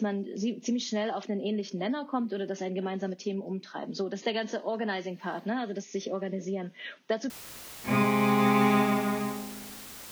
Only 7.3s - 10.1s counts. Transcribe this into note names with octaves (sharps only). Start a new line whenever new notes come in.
C3 G#3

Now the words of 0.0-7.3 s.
man ziemlich schnell auf einen ähnlichen Nenner kommt oder dass ein gemeinsame Themen umtreiben. So, das ist der ganze Organizing-Part, ne? also das sich organisieren. Dazu